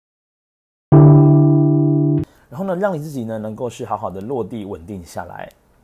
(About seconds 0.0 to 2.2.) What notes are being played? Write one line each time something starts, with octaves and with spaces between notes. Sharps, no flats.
D3 D4 E4 G4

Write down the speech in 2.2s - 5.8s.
然后呢，让你自己呢能够是好好的落地稳定下来。